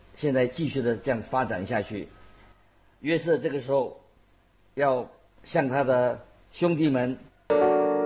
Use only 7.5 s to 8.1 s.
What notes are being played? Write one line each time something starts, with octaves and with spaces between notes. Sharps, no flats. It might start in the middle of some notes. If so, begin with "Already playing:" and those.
Already playing: F#3 A#3 D4 A4 A#4
F#4